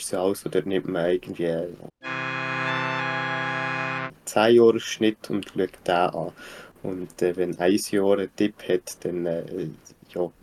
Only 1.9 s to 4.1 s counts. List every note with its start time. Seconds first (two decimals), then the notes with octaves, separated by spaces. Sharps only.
2.03 C3 E3 G#5
2.66 A5
2.98 G#5